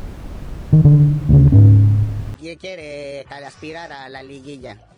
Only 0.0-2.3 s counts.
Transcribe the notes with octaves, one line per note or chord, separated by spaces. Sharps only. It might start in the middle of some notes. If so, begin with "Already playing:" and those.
D#3
D3
D2 C#3
G#2 C#4